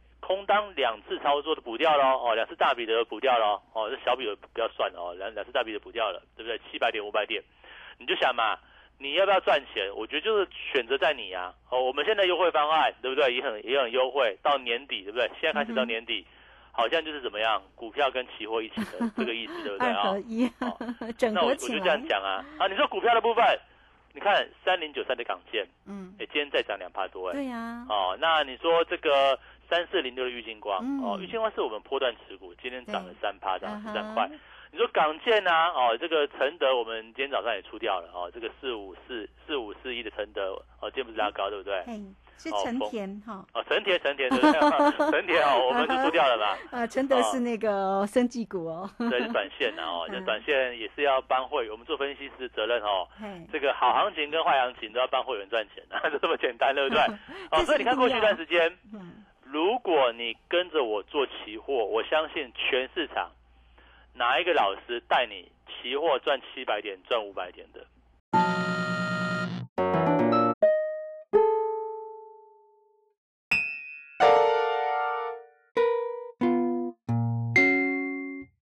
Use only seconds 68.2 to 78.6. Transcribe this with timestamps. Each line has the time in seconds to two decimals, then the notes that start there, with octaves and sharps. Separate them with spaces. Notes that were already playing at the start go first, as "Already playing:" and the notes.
68.34 B1 F3 F#3 D#5 A5 F6
69.78 F#2
69.93 E3
70.06 D4
70.19 A#2
70.32 E6
70.62 D#5
71.33 G#4 A4
73.51 D#7 E7
74.20 A4 A#4 D5 F5 F#5
75.77 A#4 B4
76.41 B3 F4
77.09 A#2
77.56 C#4 F#4 C7